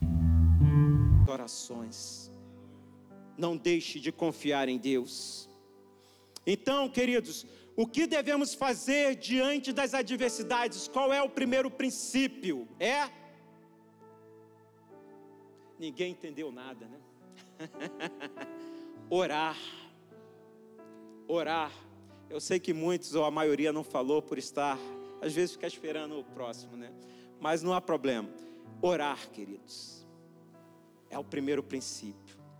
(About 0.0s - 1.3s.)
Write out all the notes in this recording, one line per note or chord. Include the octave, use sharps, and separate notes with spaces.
E2
D3
D1
G1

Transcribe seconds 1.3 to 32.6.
orações. Não deixe de confiar em Deus. Então, queridos, o que devemos fazer diante das adversidades? Qual é o primeiro princípio? É. Ninguém entendeu nada, né? Orar. Orar. Eu sei que muitos ou a maioria não falou por estar, às vezes fica esperando o próximo, né? Mas não há problema. Orar, queridos, é o primeiro princípio.